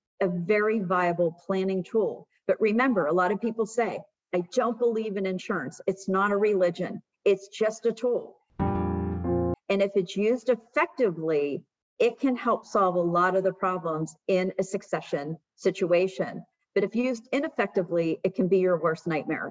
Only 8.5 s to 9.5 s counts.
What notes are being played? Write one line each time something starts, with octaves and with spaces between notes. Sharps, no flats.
F2 A#2 G3 D4 G4
G2
F2
A#2 F3 C4 F4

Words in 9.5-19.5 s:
And if it's used effectively, it can help solve a lot of the problems in a succession situation. But if used ineffectively, it can be your worst nightmare.